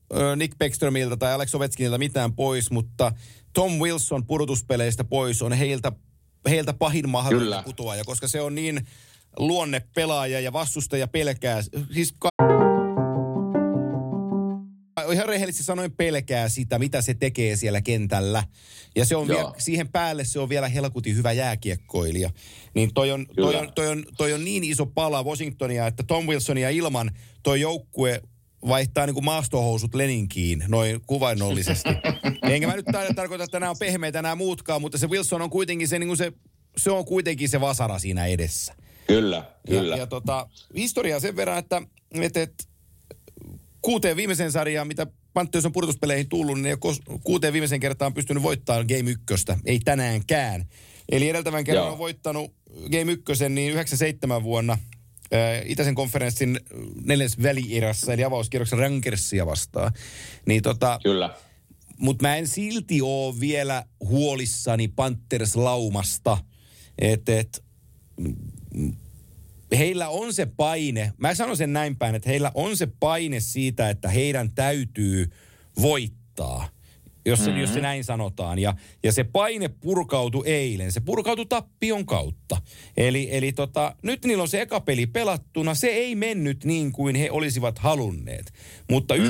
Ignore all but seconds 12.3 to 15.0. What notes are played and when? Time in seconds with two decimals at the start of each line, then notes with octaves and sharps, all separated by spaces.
12.39 C3 A#4
12.49 G#4
12.59 G3 G4 A#4
12.78 G3
12.97 C3
13.16 C3
13.36 G3
13.54 G3 D4
13.74 C3
13.93 C3
14.12 G3
14.32 G3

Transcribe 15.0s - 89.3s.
ihan rehellisesti sanoen pelkää sitä, mitä se tekee siellä kentällä. Ja se on vielä, siihen päälle se on vielä helkutin hyvä jääkiekkoilija. Niin toi on, toi on, toi on, toi on niin iso pala Washingtonia, että Tom Wilsonia ilman toi joukkue vaihtaa niin kuin maastohousut Leninkiin, noin kuvainnollisesti. Enkä mä nyt tarkoita, että nämä on pehmeitä nämä muutkaan, mutta se Wilson on kuitenkin se, niin kuin se, se on kuitenkin se vasara siinä edessä. Kyllä, kyllä. Ja, ja tota, historiaa sen verran, että, että, että kuuteen viimeiseen sarjaan, mitä Pantheers on pudotuspeleihin tullut, niin kuuteen viimeisen kertaan pystynyt voittamaan Game 1. Ei tänäänkään. Eli edeltävän kerran Joo. on voittanut Game 1 niin 97 vuonna äh, Itäisen konferenssin neljäs välierässä, eli avauskierroksen Rankersia vastaan. Niin tota, Kyllä. Mutta mä en silti ole vielä huolissani Panthers-laumasta. Että et, heillä on se paine, mä sanon sen näin päin, että heillä on se paine siitä, että heidän täytyy voittaa. Jos se, mm-hmm. jos se näin sanotaan. Ja, ja se paine purkautui eilen. Se purkautui tappion kautta. Eli, eli tota, nyt niillä on se eka peli pelattuna. Se ei mennyt niin kuin he olisivat halunneet. Mutta mm-hmm.